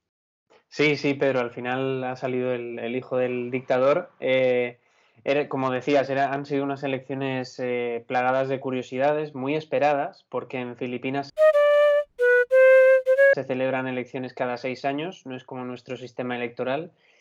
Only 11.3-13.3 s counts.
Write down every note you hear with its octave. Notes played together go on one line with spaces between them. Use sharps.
D#5
D5
B4
C5
C5
C#5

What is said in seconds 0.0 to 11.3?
Sí, sí, Pedro, al final ha salido el, hijo del dictador. Eh, como decías, han sido unas elecciones eh, plagadas de curiosidades, muy esperadas, porque en Filipinas